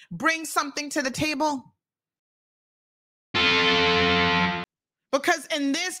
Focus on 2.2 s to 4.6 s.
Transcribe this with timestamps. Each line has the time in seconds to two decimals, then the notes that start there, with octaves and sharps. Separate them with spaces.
3.35 F4 A4